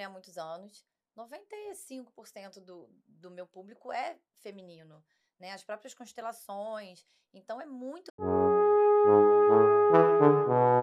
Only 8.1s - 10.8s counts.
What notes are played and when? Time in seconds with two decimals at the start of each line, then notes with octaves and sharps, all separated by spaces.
8.21 F#2 G#4
9.06 G#2
9.49 A2
9.91 E3
10.20 D3
10.48 B2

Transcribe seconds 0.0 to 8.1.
há muitos anos. 95% do, do meu público é feminino, né? As próprias constelações. Então é muito